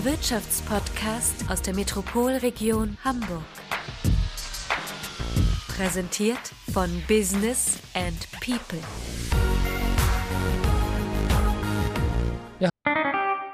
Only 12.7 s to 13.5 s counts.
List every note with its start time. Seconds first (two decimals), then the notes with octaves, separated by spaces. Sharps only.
12.86 D4
12.96 D#4
13.05 C#4
13.14 G4